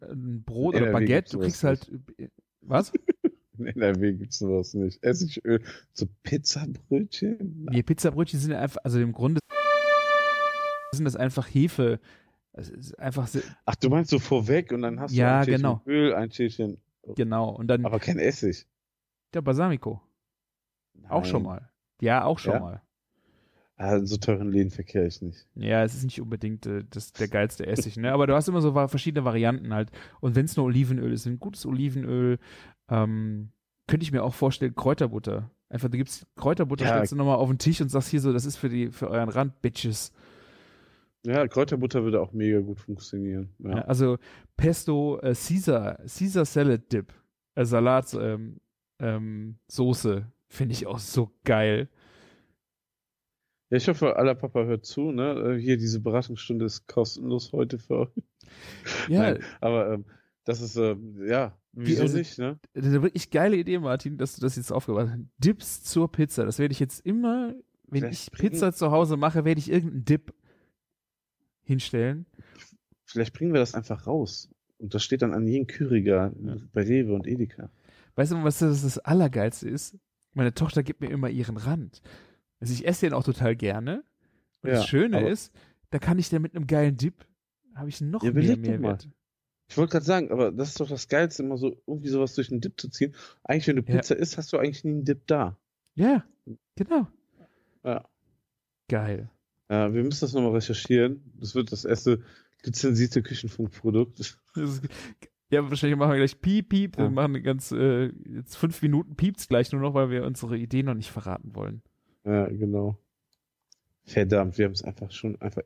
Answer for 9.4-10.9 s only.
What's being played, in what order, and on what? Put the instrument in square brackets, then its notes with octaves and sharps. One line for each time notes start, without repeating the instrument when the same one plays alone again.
[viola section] D5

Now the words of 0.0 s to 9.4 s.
ein Brot oder Baguette, du kriegst halt was? In NRW gibt's sowas nicht. Essigöl. So Pizzabrötchen? Nee, Pizzabrötchen sind einfach, also im Grunde